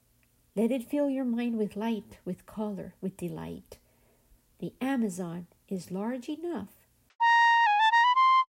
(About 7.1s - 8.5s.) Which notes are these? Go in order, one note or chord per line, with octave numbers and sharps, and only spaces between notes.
A#5
G#5
A5
A#5
B5
C6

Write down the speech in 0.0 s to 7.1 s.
Let it fill your mind with light, with color, with delight. The Amazon is large enough